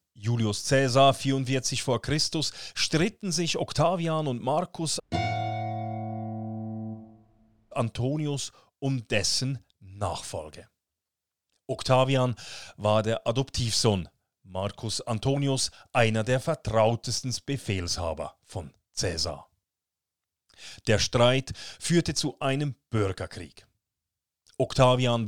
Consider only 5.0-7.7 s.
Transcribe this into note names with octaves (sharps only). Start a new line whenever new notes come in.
A2 F5 F#5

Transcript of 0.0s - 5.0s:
Julius Caesar 44 vor Christus stritten sich Octavian und Marcus